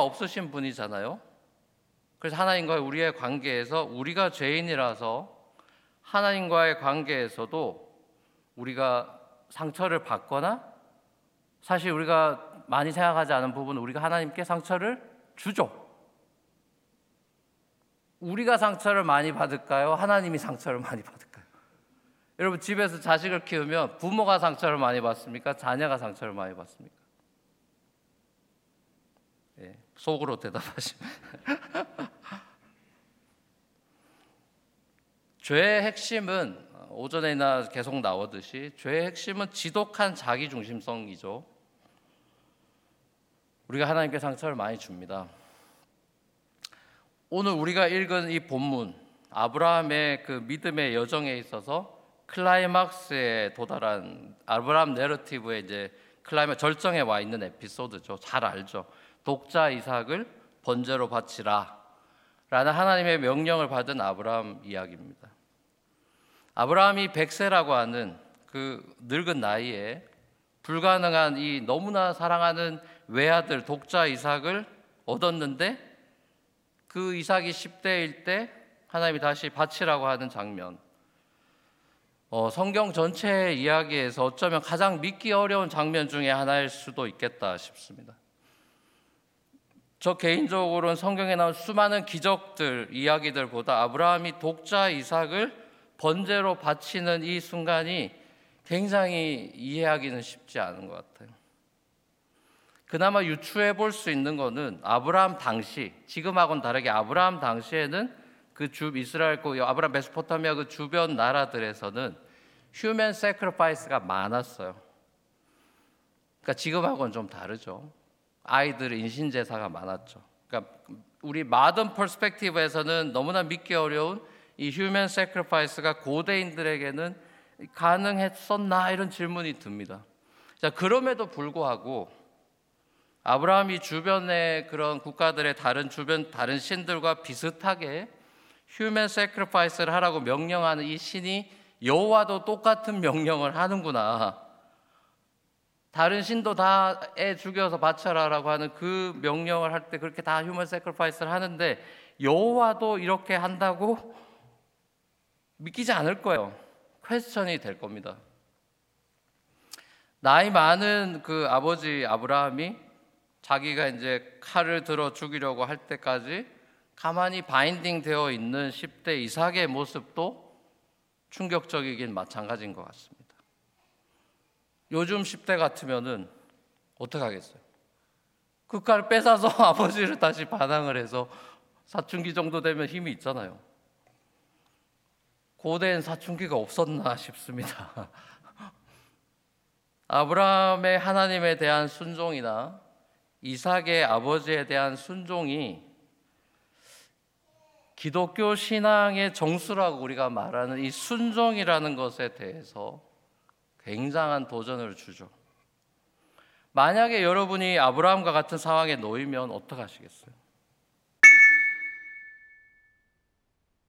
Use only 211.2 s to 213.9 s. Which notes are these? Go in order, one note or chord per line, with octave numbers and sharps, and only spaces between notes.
A6 C#7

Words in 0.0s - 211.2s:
없으신 분이잖아요. 그래서 하나님과의 우리의 관계에서 우리가 죄인이라서 하나님과의 관계에서도 우리가 상처를 받거나 사실 우리가 많이 생각하지 않은 부분은 우리가 하나님께 상처를 주죠. 우리가 상처를 많이 받을까요? 하나님이 상처를 많이 받을까요? 여러분 집에서 자식을 키우면 부모가 상처를 많이 받습니까? 자녀가 상처를 많이 받습니까? 예, 속으로 대답하시면 죄의 핵심은 오전에나 계속 나오듯이 죄의 핵심은 지독한 자기 중심성이죠. 우리가 하나님께 상처를 많이 줍니다. 오늘 우리가 읽은 이 본문 아브라함의 그 믿음의 여정에 있어서 클라이막스에 도달한 아브라함 내러티브의 이제 클라이막 절정에 와 있는 에피소드죠. 잘 알죠. 독자 이삭을 번제로 바치라 라는 하나님의 명령을 받은 아브라함 이야기입니다. 아브라함이 백세라고 하는 그 늙은 나이에 불가능한 이 너무나 사랑하는 외아들 독자 이삭을 얻었는데 그 이삭이 10대일 때 하나님이 다시 바치라고 하는 장면. 어, 성경 전체 이야기에서 어쩌면 가장 믿기 어려운 장면 중에 하나일 수도 있겠다 싶습니다. 저 개인적으로는 성경에 나온 수많은 기적들, 이야기들보다 아브라함이 독자 이삭을 번제로 바치는 이 순간이 굉장히 이해하기는 쉽지 않은 것 같아요. 그나마 유추해 볼수 있는 거는 아브라함 당시, 지금하고는 다르게 아브라함 당시에는 그주 이스라엘 그 아브라함 메소포타미아 그 주변 나라들에서는 human sacrifice가 많았어요. 그러니까 지금하고는 좀 다르죠. 아이들 인신 제사가 많았죠. 그러니까 우리 modern perspective에서는 너무나 믿기 어려운 이 human sacrifice가 고대인들에게는 가능했었나 이런 질문이 듭니다. 자, 그럼에도 불구하고 아브라함이 주변의 그런 국가들의 다른 주변 다른 신들과 비슷하게 human sacrifice를 하라고 명령하는 이 신이 여호와도 똑같은 명령을 하는구나. 다른 신도 다애 죽여서 바쳐라라고 하는 그 명령을 할때 그렇게 다 human sacrifice를 하는데 여호와도 이렇게 한다고 믿기지 않을 거예요. 퀘스천이 될 겁니다. 나이 많은 그 아버지 아브라함이 자기가 이제 칼을 들어 죽이려고 할 때까지 가만히 바인딩 되어 있는 10대 이삭의 모습도 충격적이긴 마찬가지인 것 같습니다. 요즘 10대 같으면은 어떻게 하겠어요? 그칼 뺏어서 아버지를 다시 반항을 해서 사춘기 정도 되면 힘이 있잖아요. 고대엔 사춘기가 없었나 싶습니다. 아브라함의 하나님에 대한 순종이나 이삭의 아버지에 대한 순종이 기독교 신앙의 정수라고 우리가 말하는 이 순종이라는 것에 대해서 굉장한 도전을 주죠. 만약에 여러분이 아브라함과 같은 상황에 놓이면 어떡하시겠어요?